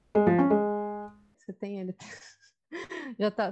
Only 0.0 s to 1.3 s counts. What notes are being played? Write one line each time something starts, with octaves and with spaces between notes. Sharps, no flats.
G#3
F3
C#4
G#3